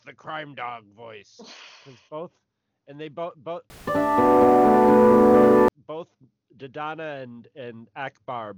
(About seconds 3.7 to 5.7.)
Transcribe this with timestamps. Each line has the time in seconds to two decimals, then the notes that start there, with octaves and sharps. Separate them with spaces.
3.87 D5
3.95 D4 E5
4.18 B2
4.41 B2 E5
4.52 D5
4.63 A3 B4
4.74 D5
4.87 D4 B4
5.11 B2
5.33 B2 D5
5.42 B4
5.50 A4